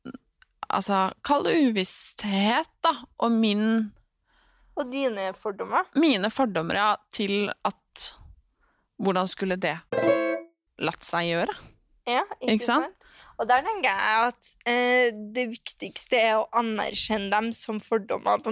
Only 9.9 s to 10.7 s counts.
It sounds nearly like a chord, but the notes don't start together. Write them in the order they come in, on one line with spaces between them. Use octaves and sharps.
C5 E5 E4 C#5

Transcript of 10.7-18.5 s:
latt seg gjøre? Ja, ikke, Ikke sant? sant? Og der tenker jeg at eh, det viktigste er å anerkjenne dem som fordommer, på